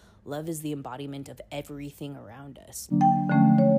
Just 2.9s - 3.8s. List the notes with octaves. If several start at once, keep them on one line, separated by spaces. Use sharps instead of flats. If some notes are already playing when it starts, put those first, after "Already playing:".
Already playing: D3 F#3 A#3 D4
G5
D3 F3 A3 C#4
C#5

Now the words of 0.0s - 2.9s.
love is the embodiment of everything around us.